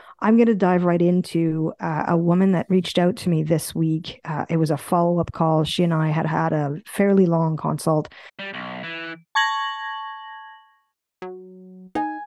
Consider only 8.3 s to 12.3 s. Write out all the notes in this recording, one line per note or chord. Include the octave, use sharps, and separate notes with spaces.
G3
B1
E3
A5 C#6 G#6 A#6 F#7
F#3
D#4 G#5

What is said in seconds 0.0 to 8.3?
i'm going to dive right into uh, a woman that reached out to me this week. Uh, it was a follow-up call. She and i had had a fairly long consult